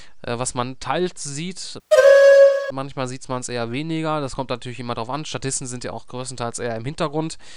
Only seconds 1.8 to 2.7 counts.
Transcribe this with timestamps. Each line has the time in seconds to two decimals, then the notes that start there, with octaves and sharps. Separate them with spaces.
1.91 D#5
1.97 C5
2.02 C#5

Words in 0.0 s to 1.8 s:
äh, was man teils sieht.